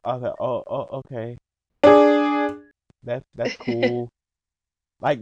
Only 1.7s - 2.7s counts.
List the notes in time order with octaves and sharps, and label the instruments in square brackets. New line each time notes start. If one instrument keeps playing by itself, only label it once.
[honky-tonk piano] D4 G#4